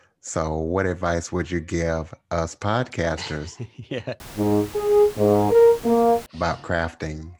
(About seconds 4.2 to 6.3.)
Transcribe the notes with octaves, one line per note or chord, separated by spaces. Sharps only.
G#2
G#4
G#2
A#4
A#3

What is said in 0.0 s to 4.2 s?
so, what advice would you give us podcasters yeah.